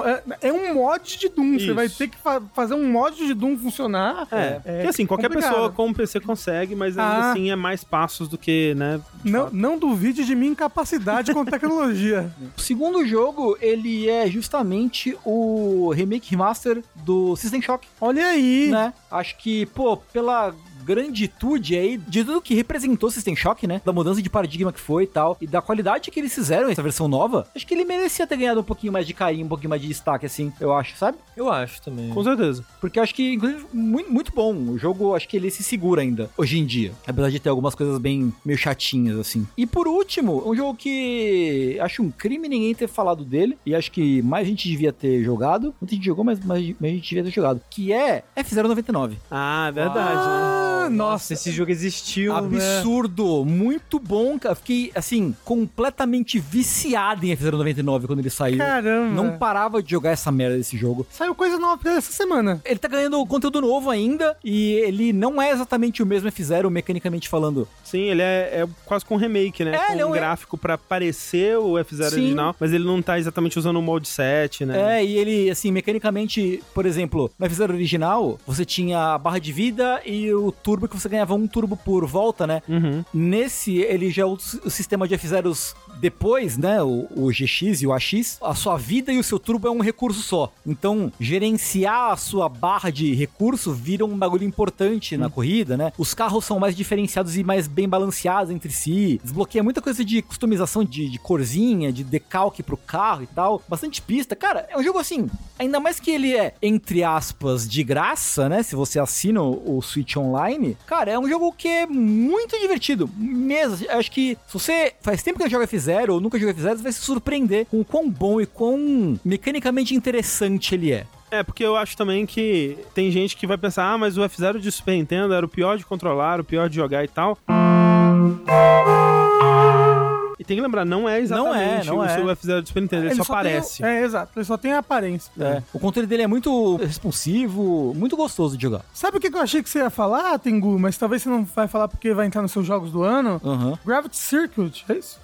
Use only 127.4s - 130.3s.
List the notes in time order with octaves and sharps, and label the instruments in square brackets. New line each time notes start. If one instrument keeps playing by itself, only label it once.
[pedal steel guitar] F3 [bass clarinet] A3
[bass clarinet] D#3 [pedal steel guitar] C5 [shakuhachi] E5
[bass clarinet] D#3 [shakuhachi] G#4
[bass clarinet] C#3 [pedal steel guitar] A#5 C6 C#6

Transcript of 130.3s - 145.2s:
E tem que lembrar, não é exatamente não é, não o é. seu F0 de Super Nintendo, ele, ele só, só aparece. Tem, é, exato, ele só tem a aparência. É. O controle dele é muito responsivo, muito gostoso de jogar. Sabe o que eu achei que você ia falar, Tengu? Mas talvez você não vai falar porque vai entrar nos seus jogos do ano? Uhum. Gravity Circuit, é isso?